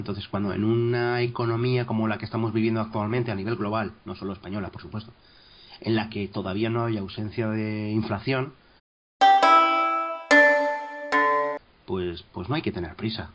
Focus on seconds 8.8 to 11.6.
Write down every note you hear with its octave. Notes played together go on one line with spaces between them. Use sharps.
G4
E4
D4
D3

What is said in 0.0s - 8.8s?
Entonces, cuando en una economía como la que estamos viviendo actualmente a nivel global, no solo española, por supuesto, en la que todavía no hay ausencia de inflación,